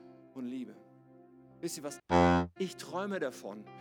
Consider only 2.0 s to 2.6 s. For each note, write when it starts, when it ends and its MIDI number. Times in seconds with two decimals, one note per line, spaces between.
2.10 2.38 41